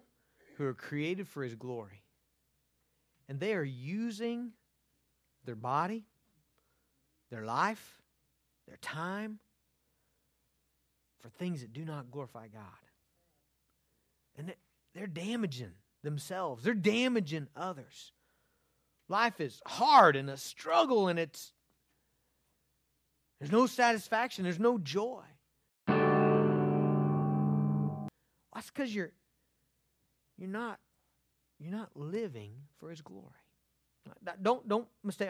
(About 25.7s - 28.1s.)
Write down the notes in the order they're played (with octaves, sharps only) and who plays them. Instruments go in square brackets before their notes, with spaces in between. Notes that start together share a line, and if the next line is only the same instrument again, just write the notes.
[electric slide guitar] G#2 D3 F#4 G4 A4 D5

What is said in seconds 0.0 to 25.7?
who are created for His glory and they are using their body, their life, their time for things that do not glorify God. And they're damaging themselves, they're damaging others. Life is hard and a struggle, and it's there's no satisfaction, there's no joy.